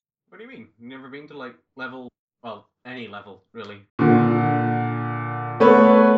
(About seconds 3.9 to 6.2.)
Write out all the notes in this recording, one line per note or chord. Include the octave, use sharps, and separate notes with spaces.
A#2 D3
A3 B3 B4 C#5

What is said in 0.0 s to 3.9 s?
What do you mean? You've never been to like level, well, any level really.